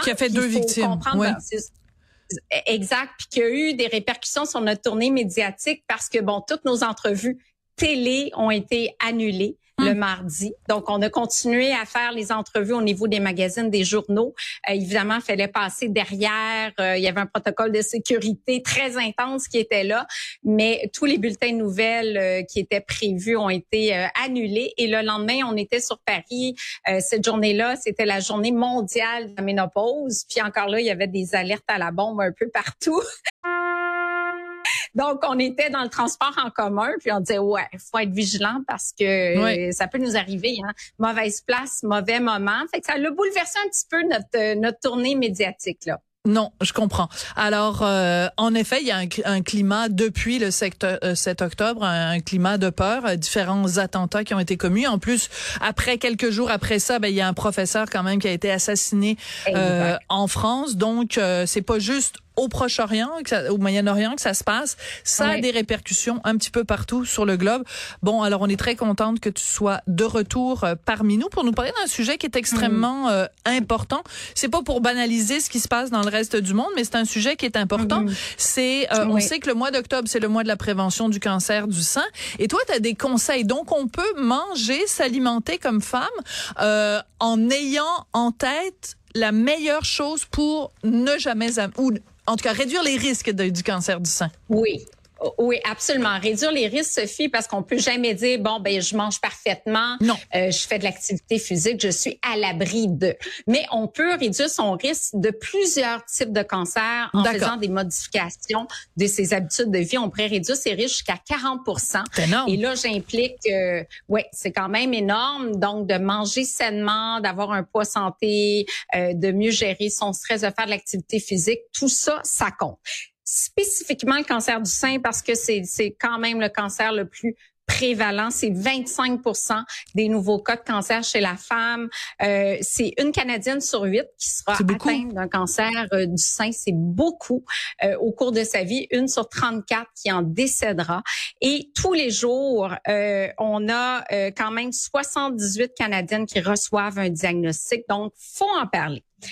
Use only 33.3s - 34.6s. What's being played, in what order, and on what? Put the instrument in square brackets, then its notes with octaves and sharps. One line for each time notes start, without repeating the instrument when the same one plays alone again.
[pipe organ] F4